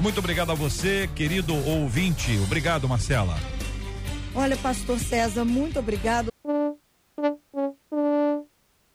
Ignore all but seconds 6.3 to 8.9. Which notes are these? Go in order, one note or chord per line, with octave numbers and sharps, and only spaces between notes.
D4
D4
C#4
D4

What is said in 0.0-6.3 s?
Muito obrigado a você, querido ouvinte. Obrigado, Marcela. Olha, pastor César, muito obrigado.